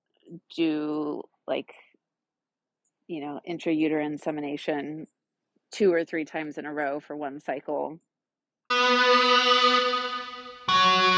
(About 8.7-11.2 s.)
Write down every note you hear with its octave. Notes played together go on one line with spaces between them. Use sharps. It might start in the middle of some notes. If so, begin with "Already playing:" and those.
Already playing: B3
F#3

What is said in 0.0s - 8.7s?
do like you know intrauterine insemination two or three times in a row for one cycle.